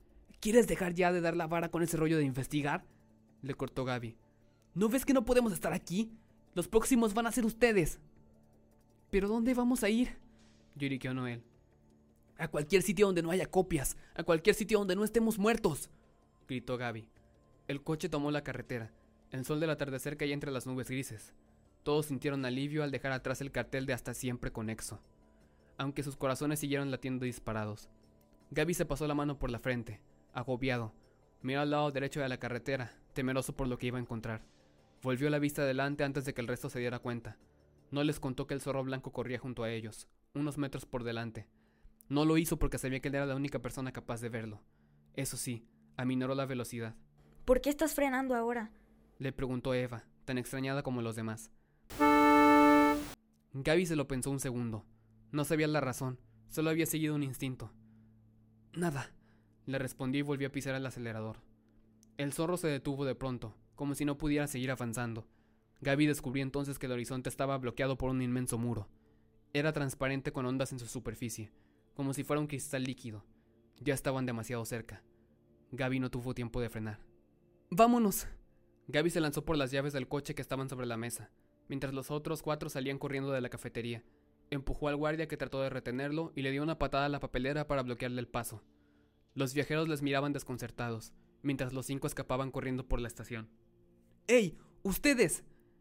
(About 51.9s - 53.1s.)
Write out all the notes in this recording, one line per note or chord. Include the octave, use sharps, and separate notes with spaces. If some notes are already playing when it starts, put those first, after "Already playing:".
D4 A4